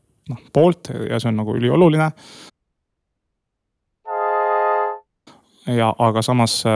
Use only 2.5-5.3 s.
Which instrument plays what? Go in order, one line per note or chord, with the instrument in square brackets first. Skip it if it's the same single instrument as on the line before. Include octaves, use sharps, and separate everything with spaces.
[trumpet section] G#4 C5 D#5 F5 A5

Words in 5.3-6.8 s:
ja, aga samas